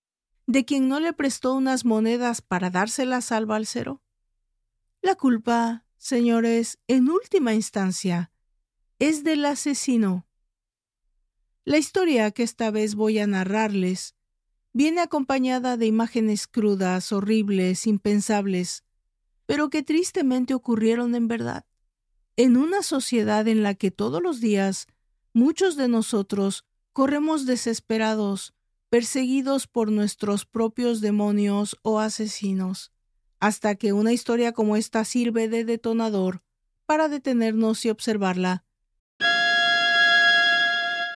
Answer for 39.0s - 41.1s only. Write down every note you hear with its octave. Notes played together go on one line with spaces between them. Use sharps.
F5 G#6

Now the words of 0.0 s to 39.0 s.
¿De quien no le prestó unas monedas para dárselas al balsero? La culpa, señores, en última instancia, es del asesino. La historia que esta vez voy a narrarles viene acompañada de imágenes crudas, horribles, impensables, pero que tristemente ocurrieron en verdad. En una sociedad en la que todos los días muchos de nosotros corremos desesperados, perseguidos por nuestros propios demonios o asesinos, hasta que una historia como esta sirve de detonador para detenernos y observarla,